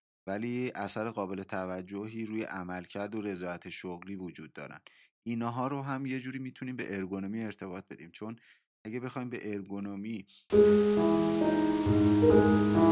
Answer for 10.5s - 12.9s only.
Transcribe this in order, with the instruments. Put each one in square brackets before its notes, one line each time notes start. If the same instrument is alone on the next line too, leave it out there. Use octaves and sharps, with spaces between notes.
[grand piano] G#3 [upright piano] G#4
[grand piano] E3
D#4
G#2
[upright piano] A#4
[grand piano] G#3 [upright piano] G#4
[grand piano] E3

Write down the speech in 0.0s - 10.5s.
ولی اثر قابل توجهی روی عملکرد و رضایت شغلی وجود دارن. اینها رو هم یه جوری می‌تونیم به ارگونومی ارتباط بدیم. چون اگه بخوایم به ارگونومی